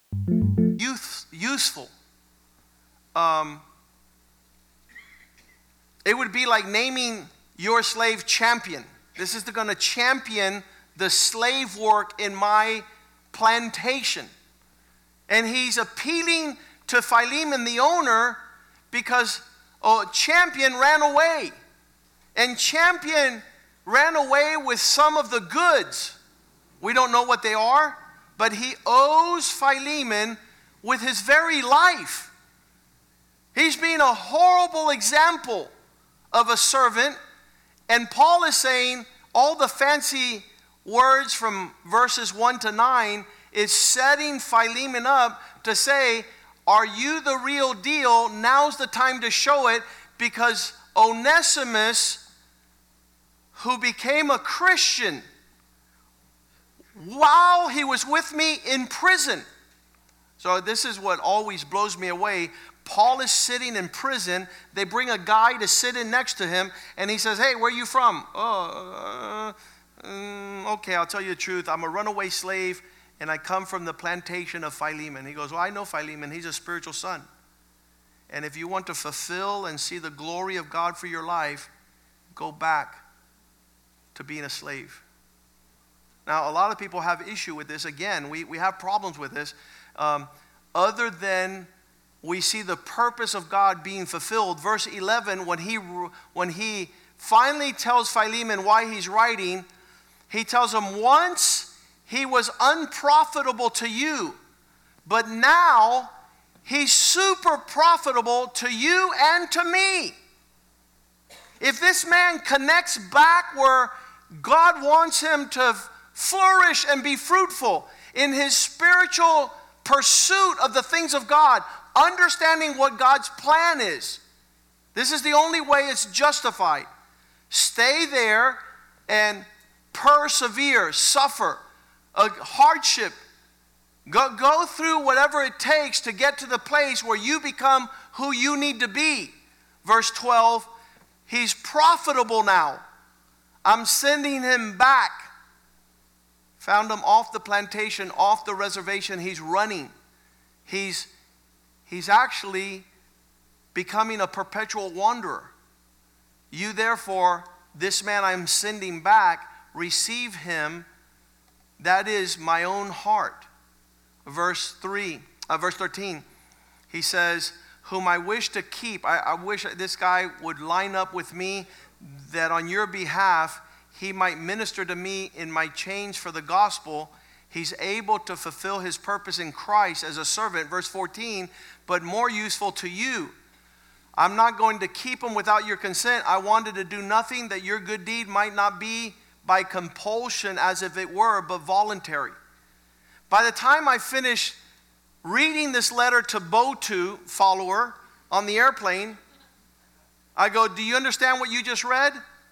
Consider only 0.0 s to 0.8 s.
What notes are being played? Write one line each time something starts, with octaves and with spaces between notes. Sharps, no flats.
G2
F3 A3
G2
F3 A3